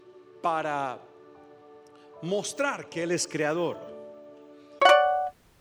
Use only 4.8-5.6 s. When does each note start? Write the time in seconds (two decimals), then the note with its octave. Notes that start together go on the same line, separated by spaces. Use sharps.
4.81 C#5
4.85 F#5
4.89 D5